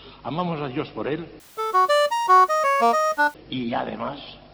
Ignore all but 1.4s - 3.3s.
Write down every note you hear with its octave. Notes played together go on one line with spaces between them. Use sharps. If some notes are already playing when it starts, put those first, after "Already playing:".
A4
F#4
D5
A#5
F#4
D#5
C#5
A#3
D#5
D4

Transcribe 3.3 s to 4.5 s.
y además